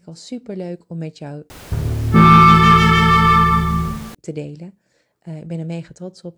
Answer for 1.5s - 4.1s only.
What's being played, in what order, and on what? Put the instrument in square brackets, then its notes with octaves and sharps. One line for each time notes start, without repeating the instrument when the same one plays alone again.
[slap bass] D1
[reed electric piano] E3 A3 F#4 [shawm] A4 [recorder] D6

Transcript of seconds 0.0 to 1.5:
ik al super leuk om met jou